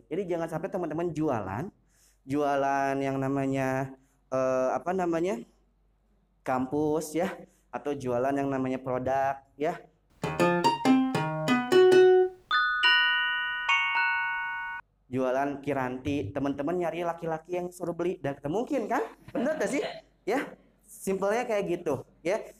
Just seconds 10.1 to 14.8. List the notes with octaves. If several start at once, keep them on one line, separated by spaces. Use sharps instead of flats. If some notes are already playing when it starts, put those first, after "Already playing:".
D#2
F3
A#5
C4
D#3
B3
F#4
F#4
D#6 F#6 A6
B5 F#6 A#6 D7 F7 F#7
A#5 C#6 C#7 D#7 F7
A#5 F#6